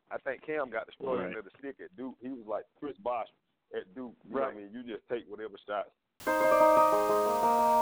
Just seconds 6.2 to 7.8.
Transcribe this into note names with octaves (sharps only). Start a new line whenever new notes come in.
D#4 C5
D#4 C5
D5
D#4
D#4 D#5
G#3
G#3
A#3
A#3
A#3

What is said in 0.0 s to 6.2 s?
I think Cam got the short end of the stick at Duke. He was like Chris Bosh at Duke. You know what I mean? You just take whatever shots